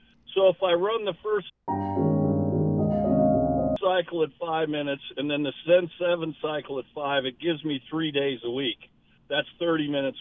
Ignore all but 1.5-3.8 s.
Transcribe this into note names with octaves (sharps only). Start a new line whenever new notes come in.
G2 G5 A#5
D#3 G#3 C#4
G2
D#3 G#3 C#4
C#2 D#5
F5
C3 D#3 G#3 C#4 D#5
F5
C#2 D#5
F5
C#4 C5 D#5